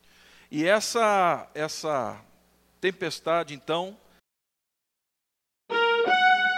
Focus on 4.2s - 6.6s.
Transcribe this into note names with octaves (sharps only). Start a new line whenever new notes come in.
A#4
F#5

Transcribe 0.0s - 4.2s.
E essa essa Tempestade, então,